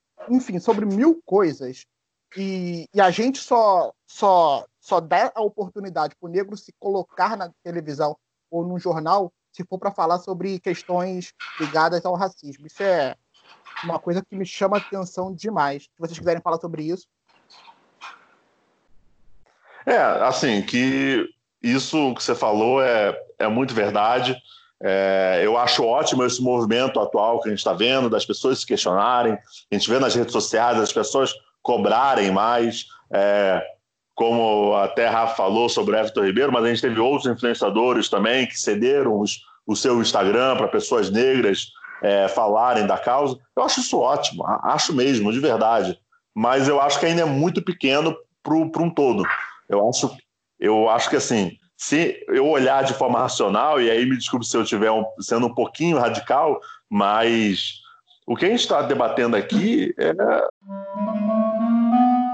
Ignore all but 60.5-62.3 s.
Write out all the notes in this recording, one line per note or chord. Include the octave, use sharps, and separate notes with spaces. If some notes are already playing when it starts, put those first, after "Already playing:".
G3
G#3
A3
G#3
A3
A3
A#3
B3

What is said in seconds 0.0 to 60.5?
Enfim, sobre mil coisas. E, e a gente só, só, só dá a oportunidade para o negro se colocar na televisão ou num jornal se for para falar sobre questões ligadas ao racismo. Isso é uma coisa que me chama atenção demais. Se vocês quiserem falar sobre isso, é, assim, que isso que você falou é, é muito verdade. É, eu acho ótimo esse movimento atual que a gente está vendo, das pessoas se questionarem, a gente vê nas redes sociais as pessoas cobrarem mais, é, como até Rafa falou sobre o Everton Ribeiro, mas a gente teve outros influenciadores também que cederam os, o seu Instagram para pessoas negras é, falarem da causa. Eu acho isso ótimo, acho mesmo, de verdade. Mas eu acho que ainda é muito pequeno para um todo. Eu acho, eu acho que assim, se eu olhar de forma racional, e aí me desculpe se eu estiver um, sendo um pouquinho radical, mas o que a gente está debatendo aqui, é,